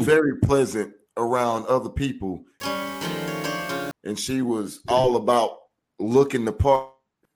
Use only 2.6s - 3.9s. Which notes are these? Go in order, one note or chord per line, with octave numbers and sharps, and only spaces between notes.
G3 C#4 C#5
D#3 F3 A3 F4
C#5
D4 C5 C#5
C#3 F4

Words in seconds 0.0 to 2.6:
very pleasant around other people,